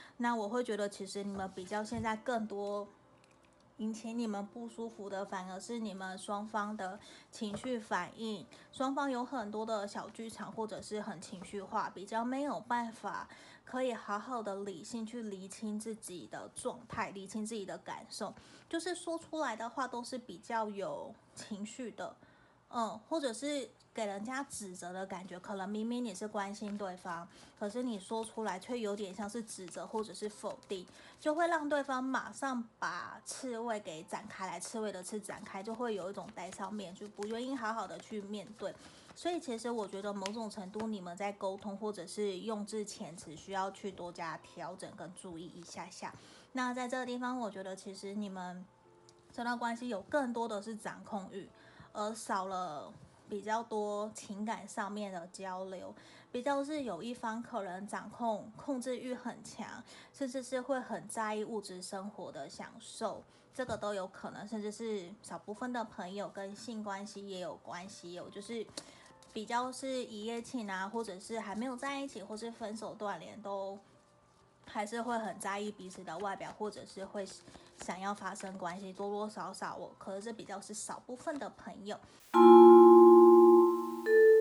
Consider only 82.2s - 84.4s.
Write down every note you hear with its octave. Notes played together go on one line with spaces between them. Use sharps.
A#3 E4 F4 G#5 A5 C6
A4